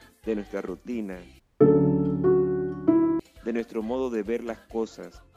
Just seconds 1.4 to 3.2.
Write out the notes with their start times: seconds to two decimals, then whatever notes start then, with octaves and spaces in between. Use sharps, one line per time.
1.60 D2 D3 F#3 C#4 A4
2.24 F#4
2.87 E4